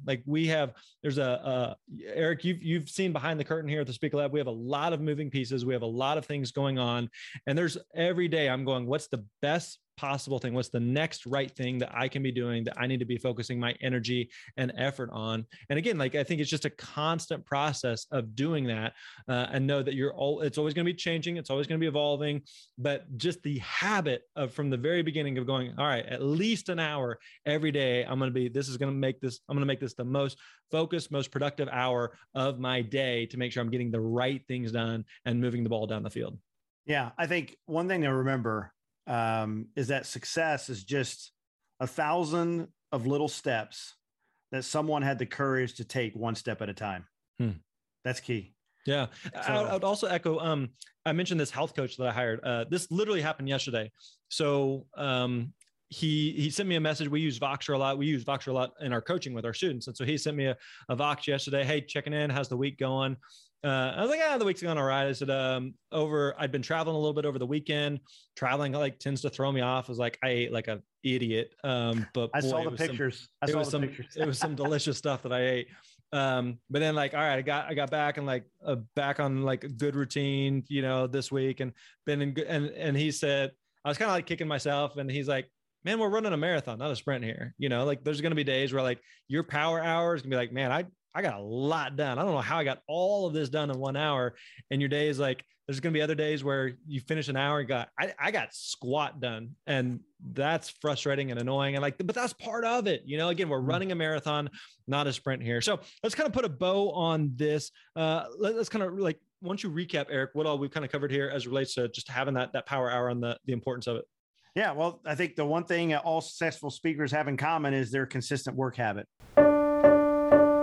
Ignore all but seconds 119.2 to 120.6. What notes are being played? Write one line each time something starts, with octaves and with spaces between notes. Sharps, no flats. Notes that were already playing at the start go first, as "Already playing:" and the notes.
D4
D4
D4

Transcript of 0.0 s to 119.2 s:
Like we have, there's a uh, Erick, you've you've seen behind the curtain here at the Speaker Lab. We have a lot of moving pieces. We have a lot of things going on, and there's every day I'm going, what's the best possible thing? What's the next right thing that I can be doing that I need to be focusing my energy and effort on? And again, like I think it's just a constant process of doing that, uh, and know that you're all. It's always going to be changing. It's always going to be evolving. But just the habit of from the very beginning of going, all right, at least an hour every day. I'm going to be. This is going to make this. I'm going to make this the most focused, most productive hour of my day to make sure I'm getting the right things done and moving the ball down the field. Yeah, I think one thing to remember um, is that success is just a thousand of little steps that someone had the courage to take one step at a time. Hmm. That's key. Yeah, so, I, would also echo. Um, I mentioned this health coach that I hired. Uh, this literally happened yesterday. So um, he he sent me a message. We use Voxer a lot. We use Voxer a lot in our coaching with our students. And so he sent me a, a Vox yesterday. Hey, checking in. How's the week going? Uh, I was like, ah, the week's going all right. I said, um, over, I'd been traveling a little bit over the weekend. Traveling like tends to throw me off. I was like, I ate like an idiot. Um, but I boy, saw the was some- pictures. I it saw was the some pictures. it was some delicious stuff that I ate. Um, but then like, all right, I got I got back and like uh, back on like a good routine, you know, this week and been in good and and he said I was kind of like kicking myself and he's like, man, we're running a marathon, not a sprint here. You know, like there's gonna be days where like your power hour is gonna be like, man, I I got a lot done. I don't know how I got all of this done in one hour. And your day is like, there's going to be other days where you finish an hour and got, I, I got squat done. And that's frustrating and annoying. And like, but that's part of it. You know, again, we're running a marathon, not a sprint here. So let's kind of put a bow on this. Uh, let, us kind of like, once you recap, Erick, what all we've kind of covered here as relates to just having that, that power hour and the, the importance of it. Yeah, well, I think the one thing all successful speakers have in common is their consistent work habit.